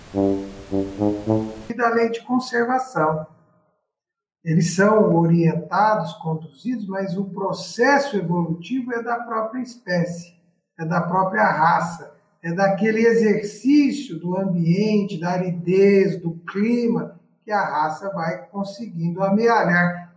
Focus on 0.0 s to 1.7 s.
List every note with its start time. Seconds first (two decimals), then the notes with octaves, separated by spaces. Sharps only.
0.14 G2
0.71 G2
0.99 G#2
1.27 A2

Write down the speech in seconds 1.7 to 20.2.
e da lei de conservação. Eles são orientados, conduzidos, mas o processo evolutivo é da própria espécie, é da própria raça, é daquele exercício do ambiente, da aridez, do clima, que a raça vai conseguindo amealhar